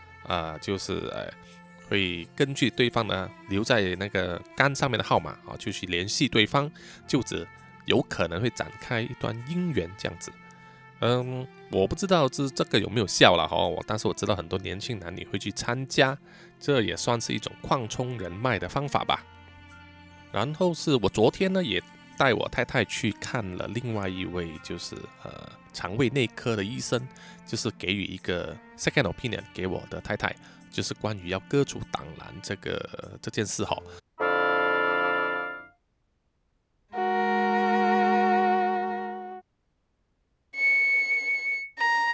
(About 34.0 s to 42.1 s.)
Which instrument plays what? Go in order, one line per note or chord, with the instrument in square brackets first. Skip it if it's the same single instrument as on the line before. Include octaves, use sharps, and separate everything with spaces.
[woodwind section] F2 D3 E4 D5 F5
[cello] G#3 A#4 [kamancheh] F#4
[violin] C#7
A#5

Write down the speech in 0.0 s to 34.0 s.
啊，就是呃，会根据对方呢留在那个杆上面的号码啊，就去联系对方，就此有可能会展开一段姻缘这样子。嗯，我不知道这这个有没有效了哈，我但是我知道很多年轻男女会去参加，这也算是一种扩充人脉的方法吧。然后是我昨天呢也带我太太去看了另外一位就是呃肠胃内科的医生，就是给予一个 second opinion 给我的太太，就是关于要割除胆囊这个这件事哈。